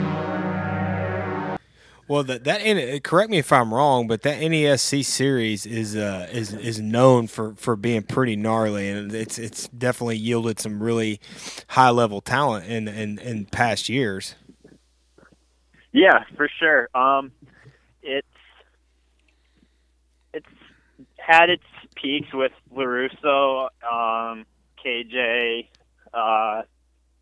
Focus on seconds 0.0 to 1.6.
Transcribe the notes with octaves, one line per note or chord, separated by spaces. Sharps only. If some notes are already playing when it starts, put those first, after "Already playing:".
Already playing: G2 D#3 F#3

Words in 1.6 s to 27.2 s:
Well, that that correct me if I'm wrong, but that NESC series is uh is is known for for being pretty gnarly, and it's it's definitely yielded some really high level talent in in in past years. Yeah, for sure. Um, it's it's had its peaks with Larusso, um, KJ, uh,